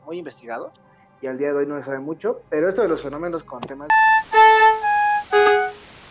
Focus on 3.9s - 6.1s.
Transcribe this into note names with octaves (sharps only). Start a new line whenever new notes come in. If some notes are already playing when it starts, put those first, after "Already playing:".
Already playing: A5
A4 A5
G#5
G#4 F#5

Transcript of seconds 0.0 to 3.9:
muy investigado y al día de hoy no se sabe mucho, pero esto de los fenómenos con temas